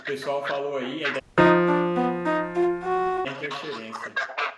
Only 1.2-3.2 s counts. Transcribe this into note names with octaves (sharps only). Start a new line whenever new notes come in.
F3 D#4
D4
B3
D#4
F4
F#4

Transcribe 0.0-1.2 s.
pessoal falou aí, é da